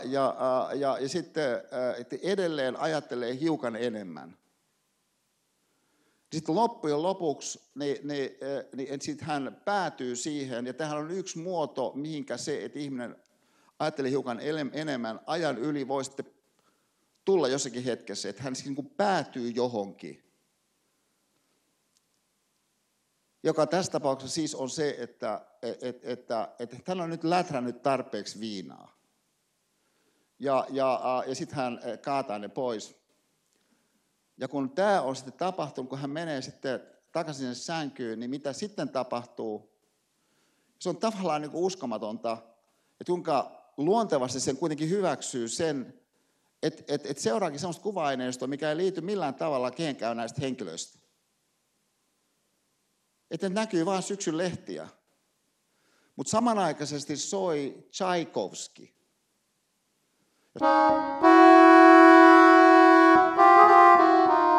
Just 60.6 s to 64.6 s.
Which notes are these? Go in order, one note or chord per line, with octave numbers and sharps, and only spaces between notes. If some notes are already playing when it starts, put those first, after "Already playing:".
C#4 D#4
E4 F#4
F4 G4
G#4
F4 G4
E4 F#4
D#4 F4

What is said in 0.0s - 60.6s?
ja, ja, ja sitten edelleen ajattelee hiukan enemmän. Sitten loppujen lopuksi niin, niin, niin sit hän päätyy siihen, ja tähän on yksi muoto, mihinkä se, että ihminen ajattelee hiukan enemmän, ajan yli voi sitten tulla jossakin hetkessä, että hän niin kuin päätyy johonkin. joka tässä tapauksessa siis on se, että, että, että, että hän on nyt lätrännyt tarpeeksi viinaa. Ja, ja, ja sitten hän kaataa ne pois. Ja kun tämä on sitten tapahtunut, kun hän menee sitten takaisin sinne sänkyyn, niin mitä sitten tapahtuu? Se on tavallaan niin kuin uskomatonta, että kuinka luontevasti sen kuitenkin hyväksyy sen, että, että, että seuraakin sellaista kuva-aineistoa, mikä ei liity millään tavalla kehenkään näistä henkilöistä että näkyy vain syksyn lehtiä. Mutta samanaikaisesti soi Tchaikovski. Ja